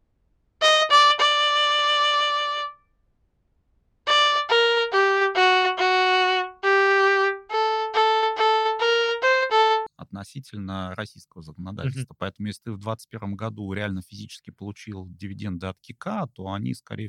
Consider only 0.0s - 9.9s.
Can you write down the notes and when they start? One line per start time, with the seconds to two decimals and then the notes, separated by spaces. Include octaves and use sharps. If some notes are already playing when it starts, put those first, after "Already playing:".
0.62 D#5
0.90 D5
1.19 D5
4.07 D5
4.49 A#4
4.92 G4
5.35 F#4
5.78 F#4
6.64 G4
7.51 A4
7.94 A4
8.37 A4
8.80 A#4
9.22 C5
9.51 A4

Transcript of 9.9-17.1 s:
относительно российского законодательства. Поэтому если ты в 2021 году реально физически получил дивиденды от КИКа, то они, скорее